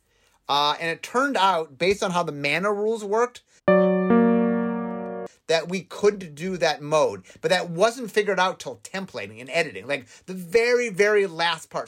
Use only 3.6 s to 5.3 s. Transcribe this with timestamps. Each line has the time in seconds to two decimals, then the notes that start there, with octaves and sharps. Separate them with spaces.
3.68 F#3 D5
4.10 A#3